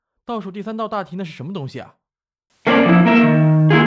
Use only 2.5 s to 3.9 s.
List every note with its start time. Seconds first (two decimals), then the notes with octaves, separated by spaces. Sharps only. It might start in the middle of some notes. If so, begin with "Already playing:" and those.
2.67 A3 A#3 C4 C#4 A#4 D5
2.86 F3 E4
3.06 A#3 A#4 E5
3.23 D#3
3.70 A#3 E4 F4 G#4